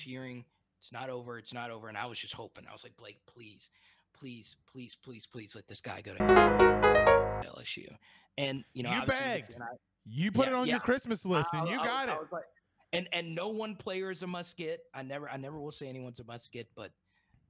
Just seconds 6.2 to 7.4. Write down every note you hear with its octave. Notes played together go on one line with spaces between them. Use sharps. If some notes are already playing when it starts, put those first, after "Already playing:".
Already playing: G#1 G#2 F#3
F#4
F4 G#4
B4
F#4 A#4
G#4 B4
D#5
A#4 C#5